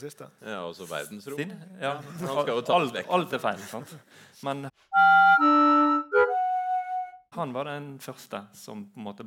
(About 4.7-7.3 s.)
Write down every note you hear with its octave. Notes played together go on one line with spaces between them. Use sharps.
G5 F6
D4 A#5 E6
G#4 B4 F6 F#6
F#5